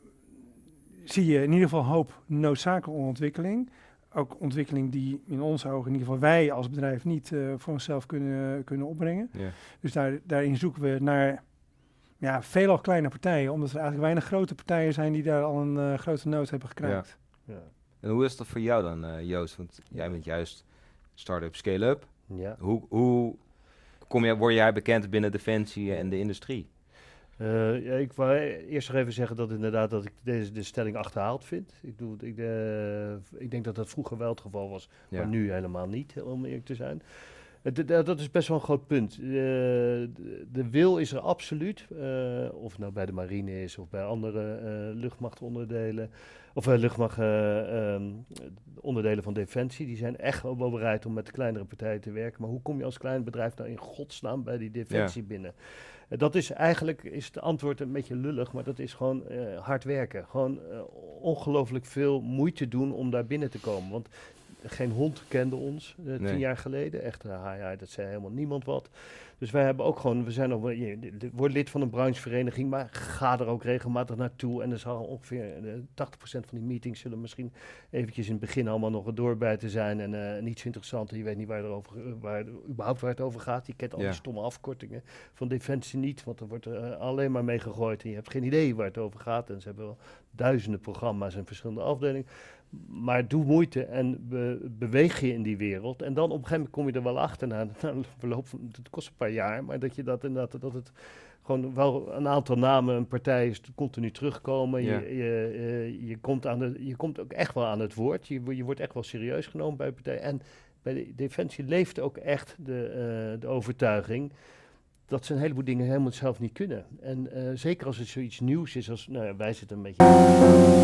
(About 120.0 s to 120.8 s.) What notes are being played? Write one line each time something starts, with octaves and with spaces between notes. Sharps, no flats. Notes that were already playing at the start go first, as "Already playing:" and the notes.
Already playing: F#2 F3 C4 F#5 A#5
F#2 F3 C4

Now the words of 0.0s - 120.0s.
zie je in ieder geval hoop noodzakelijke ontwikkeling ook ontwikkeling die in onze ogen, in ieder geval wij als bedrijf, niet uh, voor onszelf kunnen, kunnen opbrengen. Yeah. Dus daar, daarin zoeken we naar ja, veelal kleine partijen, omdat er eigenlijk weinig grote partijen zijn die daar al een uh, grote nood hebben gekraakt. Ja. Ja. En hoe is dat voor jou dan, uh, Joost? Want jij bent juist start-up, scale-up. Ja. Hoe, hoe kom je, word jij bekend binnen Defensie en de industrie? Uh, ja, ik wou eerst nog even zeggen dat inderdaad dat ik deze de stelling achterhaald vind. Ik, doe, ik, uh, ik denk dat dat vroeger wel het geval was, ja. maar nu helemaal niet, om eerlijk te zijn. Uh, dat is best wel een groot punt. De, de, wil is er absoluut, of het nou bij de marine is of bij andere luchtmachtonderdelen, of luchtmachtonderdelen ehm, van defensie. Die zijn echt wel bereid om met de kleinere partijen te werken. Maar hoe kom je als klein bedrijf nou in godsnaam bij die defensie ja. binnen? dat is eigenlijk is het antwoord een beetje lullig, maar dat is gewoon uh, hard werken. Gewoon uh, ongelooflijk veel moeite doen om daar binnen te komen. Want geen hond kende ons uh, nee. tien jaar geleden. Echt, ja, dat zei helemaal niemand wat. Dus wij hebben ook gewoon, we zijn nog, je, word lid van een branchevereniging, maar ga er ook regelmatig naartoe. En er zal ongeveer 80% van die meetings zullen misschien eventjes in het begin allemaal nog doorbijten zijn en uh, niet zo interessant. En je weet niet waar, er over, waar, überhaupt waar het over gaat. Je kent al die stomme afkortingen van Defensie niet, want er wordt alleen maar mee gegooid en je hebt geen idee waar het over gaat. En ze hebben wel duizenden programma's en verschillende afdelingen. Maar doe moeite en beweeg je in die wereld. En dan op een gegeven moment kom je er wel achter na, na verloop van, het kost een paar jaar, maar dat je dat inderdaad, dat het gewoon wel een aantal namen, een partij is continu terugkomen. Je, je, eh, je, komt aan de, je komt ook echt wel aan het woord. Je, je wordt echt wel serieus genomen bij partijen. En bij de Defensie leeft ook echt de, uh, de overtuiging dat ze een heleboel dingen helemaal zelf niet kunnen. En uh, zeker als het zoiets nieuws is, als nou ja, wij zitten een beetje